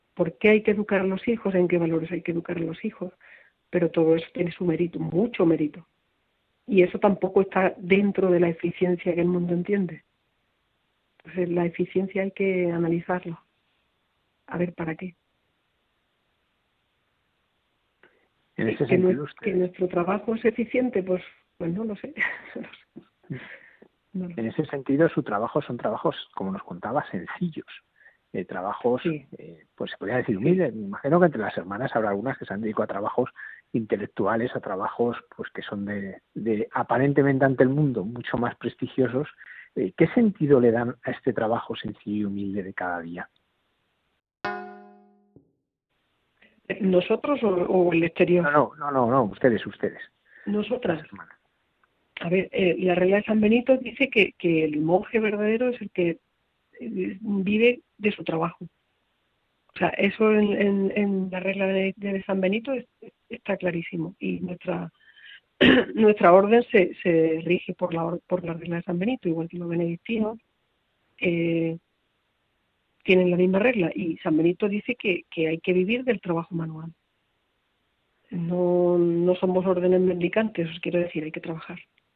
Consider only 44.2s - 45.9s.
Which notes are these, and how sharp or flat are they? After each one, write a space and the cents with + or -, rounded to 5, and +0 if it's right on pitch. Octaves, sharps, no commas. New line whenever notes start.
G#3 -35 F#4 -40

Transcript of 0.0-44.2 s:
¿Por qué hay que educar a los hijos? ¿En qué valores hay que educar a los hijos? Pero todo eso tiene su mérito, mucho mérito y eso tampoco está dentro de la eficiencia que el mundo entiende. Entonces la eficiencia hay que analizarlo, a ver para qué. En ese que, sentido, que nuestro trabajo es eficiente, pues, pues no lo sé. En ese sentido, su trabajo son trabajos, como nos contaba, sencillos. Eh, trabajos, eh, pues se podría decir humildes. Me imagino que entre las hermanas habrá algunas que se han dedicado a trabajos intelectuales, a trabajos pues que son de, de aparentemente ante el mundo mucho más prestigiosos. Eh, ¿Qué sentido le dan a este trabajo sencillo y humilde de cada día?